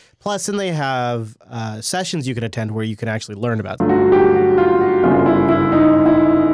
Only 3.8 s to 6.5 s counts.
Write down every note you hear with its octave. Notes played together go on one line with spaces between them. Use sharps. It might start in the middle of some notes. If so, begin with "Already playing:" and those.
Already playing: G2 D3 F#3 A3 F4
F#4
G4
F#4
F4
F#4
G1 F#2 C#3 F4
E4
E4
D#4
E4